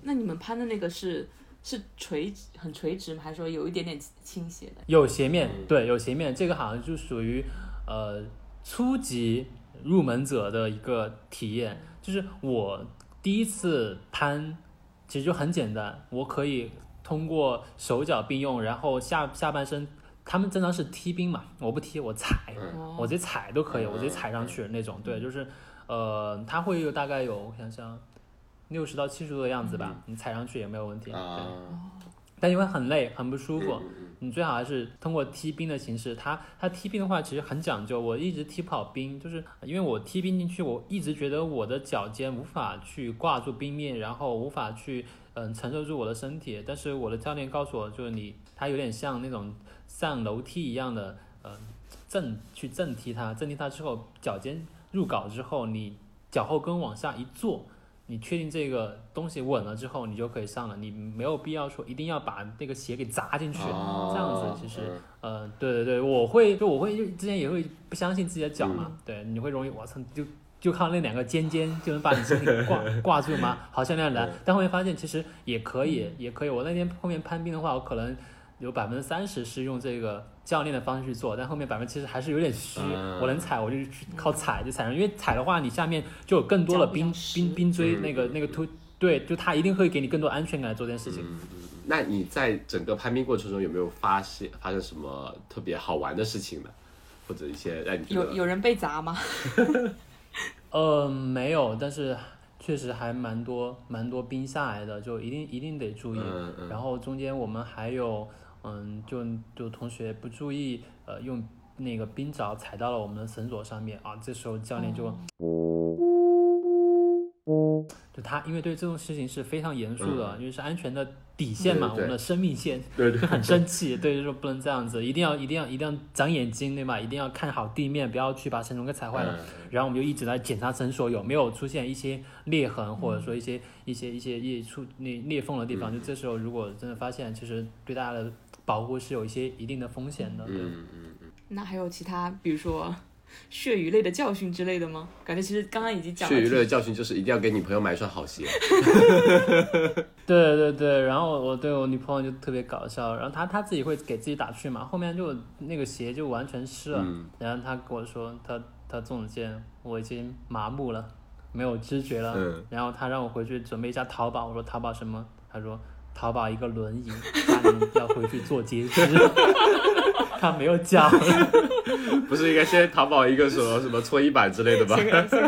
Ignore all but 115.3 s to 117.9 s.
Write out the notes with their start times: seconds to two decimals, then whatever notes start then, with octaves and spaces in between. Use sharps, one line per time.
115.41 E2
115.99 F4
116.64 F4
117.48 D#3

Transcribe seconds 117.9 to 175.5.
就他因为对这种事情是非常严肃的，因为是安全的底线嘛，嗯对对我们的生命线，对很生气，对，就说不能这样子，一定要一定要一定要长眼睛，对吧？一定要看好地面，不要去把绳索给踩坏了。嗯然后我们就一直在检查绳索有没有出现一些裂痕，或者说一些一些一些裂出那裂缝的地方。就这时候如果真的发现，其实对大家的保护是有一些一定的风险的。对，嗯嗯嗯，那还有其他，比如说血鱼类的教训之类的吗？感觉其实刚刚已经讲了血鱼类的教训就是一定要给女朋友买一双好鞋。对对对，然后我我对我女朋友就特别搞笑，然后她她自己会给自己打趣嘛，后面就那个鞋就完全湿了，嗯然后她跟我说，她她总监我已经麻木了，没有知觉了，嗯然后她让我回去准备一下淘宝，我说淘宝什么？她说淘宝一个轮椅，要回去做截肢，他没有讲，不是应该先淘宝一个什么什么搓衣板之类的吧？